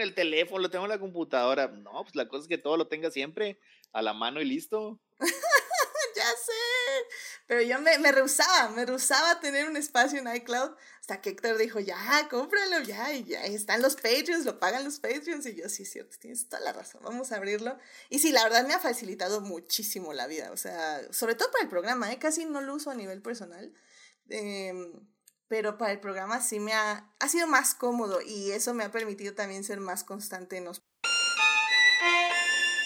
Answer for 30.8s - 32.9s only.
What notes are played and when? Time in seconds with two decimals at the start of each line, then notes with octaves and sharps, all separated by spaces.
31.04 F6
31.39 A5 D#6
31.69 B6
32.03 F4 F5
32.32 A6 F7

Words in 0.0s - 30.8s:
el teléfono, lo tengo en la computadora. No, pues la cosa es que todo lo tenga siempre a la mano y listo. ya sé. Pero yo me, me rehusaba, me rehusaba tener un espacio en iCloud hasta que Héctor dijo, ya, cómpralo, ya, y ya están los Patreons, lo pagan los Patreons. Y yo, sí, cierto, tienes toda la razón, vamos a abrirlo. Y sí, la verdad me ha facilitado muchísimo la vida, o sea, sobre todo para el programa, ¿eh? casi no lo uso a nivel personal. Em, pero para el programa sí me ha, ha sido más cómodo y eso me ha permitido también ser más constante en los